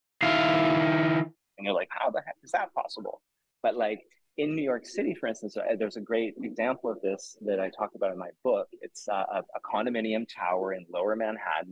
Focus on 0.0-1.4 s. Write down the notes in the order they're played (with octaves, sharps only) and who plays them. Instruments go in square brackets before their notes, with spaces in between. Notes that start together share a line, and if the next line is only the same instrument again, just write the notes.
[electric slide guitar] D#3 E4 F5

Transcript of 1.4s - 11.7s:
And you're like, how the heck is that possible? But like in New York City, for instance, uh, there's a great example of this that I talk about in my book. It's uh, a, a condominium tower in lower Manhattan.